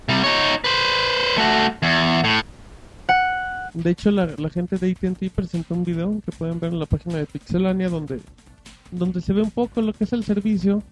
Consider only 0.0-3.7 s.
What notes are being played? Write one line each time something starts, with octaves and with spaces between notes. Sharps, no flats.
C3 G3
D#4 C#5
B4 C5
A3 F#4
E2
A2
F#5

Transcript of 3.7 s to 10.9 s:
De hecho, la, gente de AT&T presentó un video que pueden ver en la página de Pixelania donde donde se ve un poco lo que es el servicio.